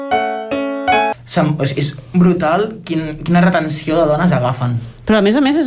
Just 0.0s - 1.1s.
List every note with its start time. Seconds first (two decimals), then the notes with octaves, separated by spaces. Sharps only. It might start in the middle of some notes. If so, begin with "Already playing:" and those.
Already playing: C#4
0.11 A3 F#5
0.51 C#4
0.88 F#5
0.92 A3 G#5